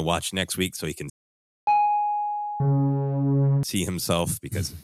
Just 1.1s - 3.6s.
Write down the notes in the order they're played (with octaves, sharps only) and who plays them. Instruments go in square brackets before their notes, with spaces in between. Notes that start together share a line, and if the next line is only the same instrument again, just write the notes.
[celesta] G#5
[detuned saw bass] C#3